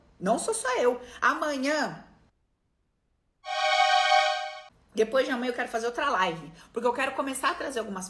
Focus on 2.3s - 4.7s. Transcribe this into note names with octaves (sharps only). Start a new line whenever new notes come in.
D#5 F#5 G5 C#6